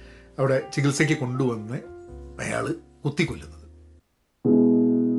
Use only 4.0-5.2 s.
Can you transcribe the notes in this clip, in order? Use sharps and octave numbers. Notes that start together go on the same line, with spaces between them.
B2 G#3 E4 G#4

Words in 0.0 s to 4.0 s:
അവിടെ ചികിത്സയ്ക്ക് കൊണ്ടുവന്ന് അയാൾ കുത്തിക്കൊല്ലുന്നത്.